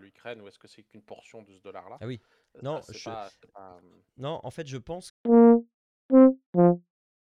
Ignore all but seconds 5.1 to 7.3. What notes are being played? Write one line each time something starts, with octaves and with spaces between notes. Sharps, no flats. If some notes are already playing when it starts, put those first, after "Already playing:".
A#3
C4
F3